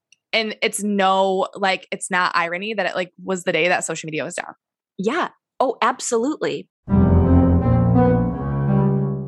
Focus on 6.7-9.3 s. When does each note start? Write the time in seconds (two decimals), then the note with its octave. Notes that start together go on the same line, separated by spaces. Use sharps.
6.89 F1 E2 C3 G3
7.25 C4
7.60 A#1 A#2 C4
7.95 B3
8.31 C#3
8.36 C#2
8.67 G3